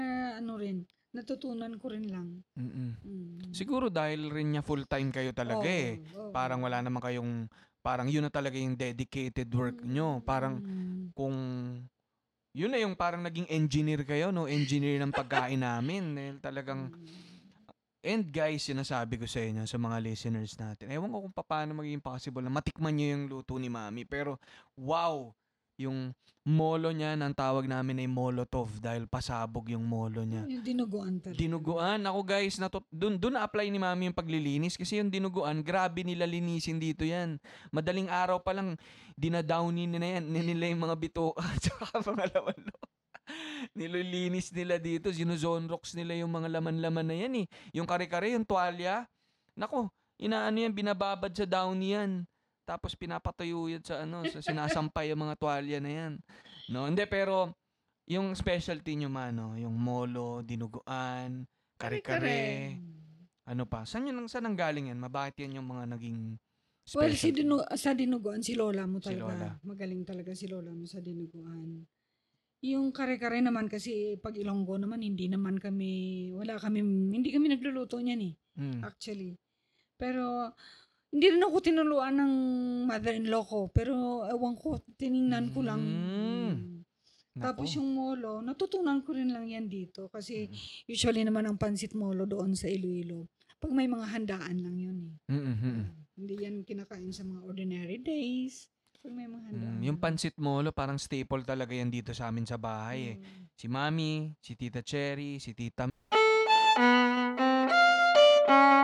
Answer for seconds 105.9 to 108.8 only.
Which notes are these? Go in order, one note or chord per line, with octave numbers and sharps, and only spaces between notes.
A4
A5
B3
C4
F5
D5
C#4